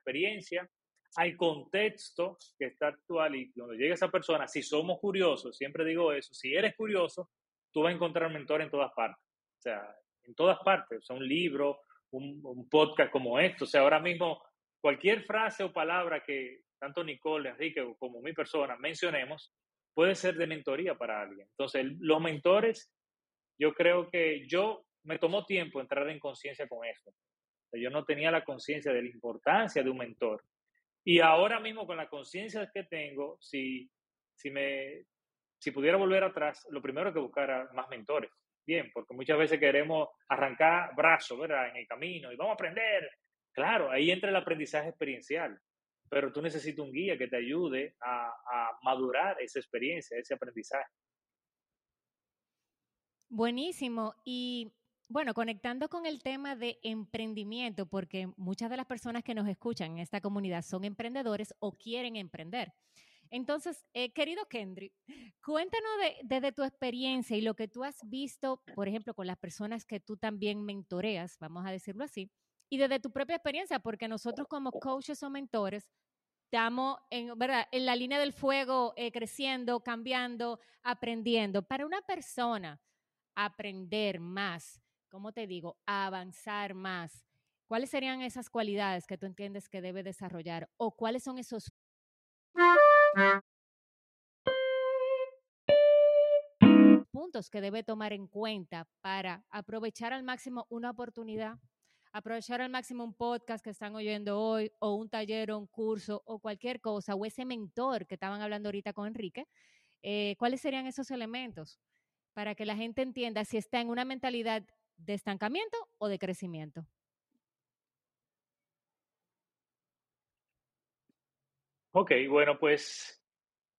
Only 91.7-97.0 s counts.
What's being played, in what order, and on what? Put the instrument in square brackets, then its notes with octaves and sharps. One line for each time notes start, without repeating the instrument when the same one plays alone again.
[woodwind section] F4
D5
G3
[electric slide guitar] C5
D5
G#3 A3 B3 C#4 D#4 E4